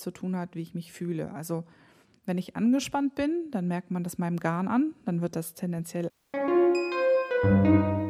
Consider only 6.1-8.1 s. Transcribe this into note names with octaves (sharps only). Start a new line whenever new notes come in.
C#4
F4
D#7
C5
B4
G2
D#4